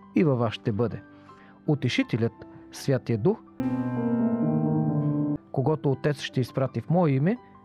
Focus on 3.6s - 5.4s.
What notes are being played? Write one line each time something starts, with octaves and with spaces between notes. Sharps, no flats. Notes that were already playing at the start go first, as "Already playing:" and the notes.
Already playing: B2 B3 C4
A#3
A3
D#3
D#3
D3